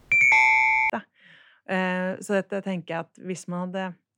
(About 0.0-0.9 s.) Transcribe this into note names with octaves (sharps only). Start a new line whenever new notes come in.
D7
C#7
A5 C7